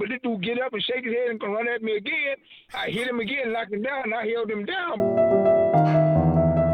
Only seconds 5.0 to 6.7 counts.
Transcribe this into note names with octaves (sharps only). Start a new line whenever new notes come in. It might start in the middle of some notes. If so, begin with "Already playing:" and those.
Already playing: A#2 G3 E5
E5
G3
E5
D#3 F5
E5
E2
E5
E5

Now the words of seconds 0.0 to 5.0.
But this dude get up and shake his head and run at me again. I hit him again, knocked him down, and I held him down.